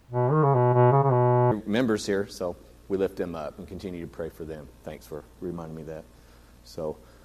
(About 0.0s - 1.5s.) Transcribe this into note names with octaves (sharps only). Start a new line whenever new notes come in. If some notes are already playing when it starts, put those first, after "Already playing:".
B2
D#3
C#3
B2
B2
C#3
C#3
B2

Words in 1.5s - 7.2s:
members here so we lift them up and continue to pray for them. Thanks for reminding me that. So